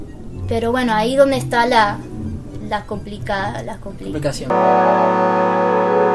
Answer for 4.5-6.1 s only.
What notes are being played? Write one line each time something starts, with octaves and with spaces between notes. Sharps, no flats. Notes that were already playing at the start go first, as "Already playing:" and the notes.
Already playing: A2 F#3 B3 B4 D5 E5 F#5
G#5
A5
A5
G#5
B4
A4
G#4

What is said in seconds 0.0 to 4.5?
Pero bueno, ahí donde está la, la complicada, la, compli- Complicación.